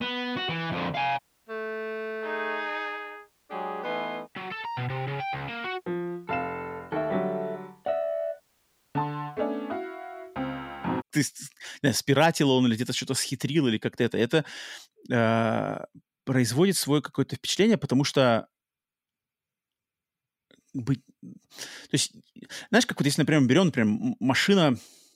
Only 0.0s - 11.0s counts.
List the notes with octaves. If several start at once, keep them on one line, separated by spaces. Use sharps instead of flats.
B3
F#4
E3
F2 D3
F5 G#5
A3
D#4 G#4
F#3 G#3 D4 G4 G#4
E3 A3 B3 D#4 G#5 C6
F#3
A4
A#5
B2
C3
C#3
G5
C#2
A#3
F#4
F3
F1 A4 F5 E7
D#2 A4 E5
D3 F#3 G3
D5 E5 F#5
D3 A5 C6
A3 B3 C#4 D4
E4 F#4 F5
C#2 C4
F2 G#2 B2 C4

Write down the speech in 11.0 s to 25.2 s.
есть, знаю, спиратил он или где-то что-то схитрил или как-то это. Это э, производит свое какое-то впечатление, потому что быть... То есть, знаешь, как вот если, например, берем, например, машина,